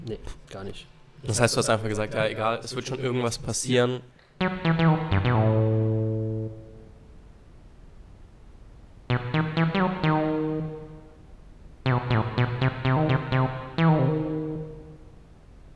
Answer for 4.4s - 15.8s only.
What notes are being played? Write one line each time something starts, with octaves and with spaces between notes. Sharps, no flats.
F#3
E3
E3
D#3
G2
B2
A2
B2
D#3
E3
G3
F#3
D#3
C3
B2
B2
A2
B2
C3
C3
D#3
C3
C3
E3
D#3
C3
D#3